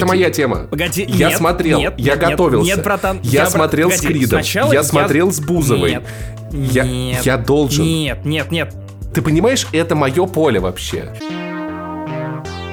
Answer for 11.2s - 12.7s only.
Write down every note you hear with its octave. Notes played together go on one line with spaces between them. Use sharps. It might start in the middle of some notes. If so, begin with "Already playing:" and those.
Already playing: D#4
F3
F2
C3 D#3
F2 G4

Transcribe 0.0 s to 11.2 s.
Это моя тема. Погоди, Я нет, смотрел, нет, я нет, готовился. Нет, братан. Я бра- смотрел с погоди, Кридом, сначала я смотрел с Бузовой. Нет, Я- нет, я должен. Нет, нет, нет. Ты понимаешь, это мое поле вообще.